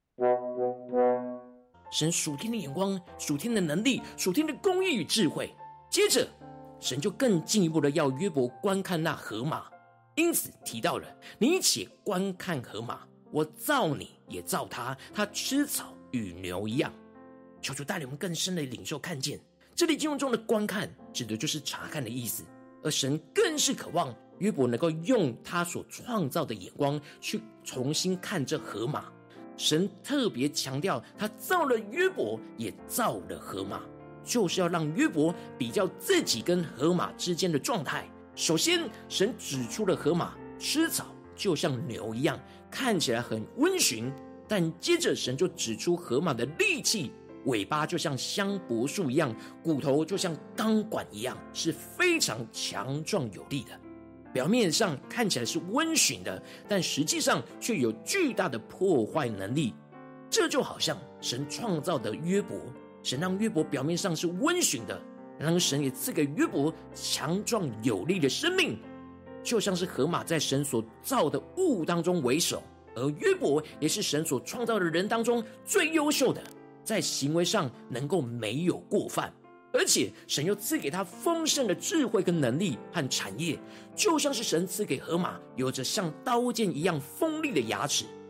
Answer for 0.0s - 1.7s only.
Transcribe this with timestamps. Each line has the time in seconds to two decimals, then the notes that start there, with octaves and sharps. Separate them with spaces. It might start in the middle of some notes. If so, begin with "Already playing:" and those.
0.20 B2
0.57 B2
0.92 B2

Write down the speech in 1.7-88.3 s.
神属天的眼光、属天的能力、属天的公义与智慧。接着，神就更进一步的要约伯观看那河马，因此提到了：你且观看河马，我造你也造他，他吃草与牛一样。求主带领我们更深的领受看见。这里经文中的观看，指的就是查看的意思，而神更是渴望约伯能够用他所创造的眼光去重新看这河马。神特别强调，他造了约伯，也造了河马，就是要让约伯比较自己跟河马之间的状态。首先，神指出了河马吃草就像牛一样，看起来很温驯，但接着神就指出河马的力气。尾巴就像香柏树一样，骨头就像钢管一样，是非常强壮有力的。表面上看起来是温驯的，但实际上却有巨大的破坏能力。这就好像神创造的约伯，神让约伯表面上是温驯的，然后神也赐给约伯强壮有力的生命，就像是河马在神所造的物当中为首，而约伯也是神所创造的人当中最优秀的。在行为上能够没有过犯，而且神又赐给他丰盛的智慧跟能力和产业，就像是神赐给河马有着像刀剑一样锋利的牙齿。